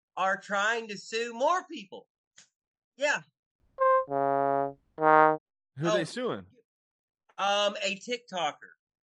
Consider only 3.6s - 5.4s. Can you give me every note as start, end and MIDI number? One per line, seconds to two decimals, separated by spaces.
3.80 3.98 72
4.10 4.66 49
5.00 5.34 51